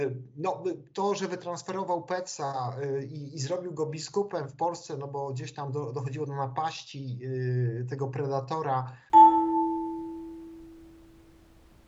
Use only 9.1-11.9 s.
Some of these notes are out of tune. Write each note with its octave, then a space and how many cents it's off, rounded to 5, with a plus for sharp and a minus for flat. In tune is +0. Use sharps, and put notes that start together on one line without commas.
E4 -5 A5 +0